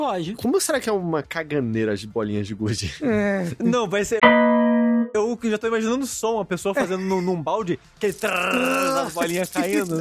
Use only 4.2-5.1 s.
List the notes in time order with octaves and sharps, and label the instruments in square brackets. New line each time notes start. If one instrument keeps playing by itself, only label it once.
[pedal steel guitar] A#3 B4 D#5 B5